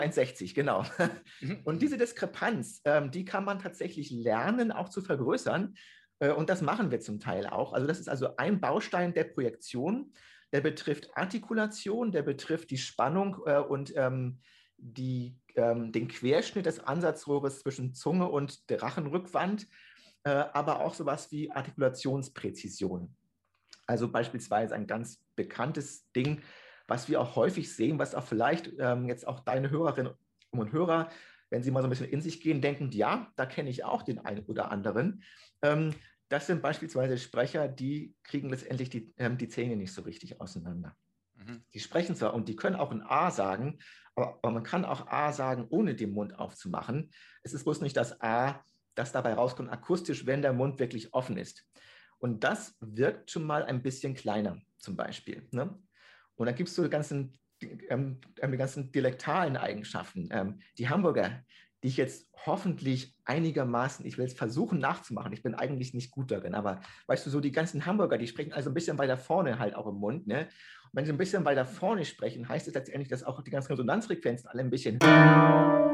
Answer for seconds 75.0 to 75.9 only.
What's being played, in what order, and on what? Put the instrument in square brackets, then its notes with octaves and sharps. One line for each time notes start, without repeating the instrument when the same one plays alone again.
[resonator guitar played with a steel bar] D#3 E3 [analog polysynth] D4 D#4 D5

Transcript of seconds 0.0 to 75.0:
1,60, genau. Mhm. Und diese Diskrepanz, ähm, die kann man tatsächlich lernen, auch zu vergrößern. Äh, und das machen wir zum Teil auch. Also das ist also ein Baustein der Projektion. Der betrifft Artikulation, der betrifft die Spannung äh, und ähm, die, ähm, den Querschnitt des Ansatzrohres zwischen Zunge und der Rachenrückwand, äh, aber auch sowas wie Artikulationspräzision. Also beispielsweise ein ganz bekanntes Ding, was wir auch häufig sehen, was auch vielleicht ähm, jetzt auch deine Hörerinnen und Hörer, wenn sie mal so ein bisschen in sich gehen, denken, ja, da kenne ich auch den einen oder anderen. Ähm, das sind beispielsweise Sprecher, die kriegen letztendlich die, ähm, die Zähne nicht so richtig auseinander. Mhm. Die sprechen zwar und die können auch ein A sagen, aber, aber, man kann auch A sagen, ohne den Mund aufzumachen. Es ist bloß nicht das A, das dabei rauskommt, akustisch, wenn der Mund wirklich offen ist. Und das wirkt schon mal ein bisschen kleiner, zum Beispiel. Ne? Und dann gibt es so die ganzen, ähm, ähm, die ganzen dialektalen Eigenschaften. Ähm, die Hamburger, die ich jetzt hoffentlich einigermaßen, ich will es versuchen nachzumachen, ich bin eigentlich nicht gut darin, aber weißt du, so die ganzen Hamburger, die sprechen also ein bisschen weiter vorne halt auch im Mund. Ne? Und wenn sie ein bisschen weiter vorne sprechen, heißt es letztendlich, dass auch die ganzen Resonanzfrequenzen alle ein bisschen